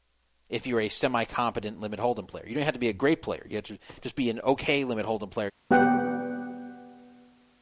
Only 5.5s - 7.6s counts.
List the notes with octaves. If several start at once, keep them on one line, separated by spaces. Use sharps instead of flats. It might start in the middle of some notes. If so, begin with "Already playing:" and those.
B3 G4 F#5 G5